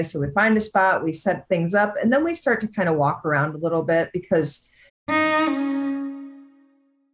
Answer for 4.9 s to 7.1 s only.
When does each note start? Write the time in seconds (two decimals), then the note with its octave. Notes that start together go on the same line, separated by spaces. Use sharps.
5.09 D#4
5.47 C#4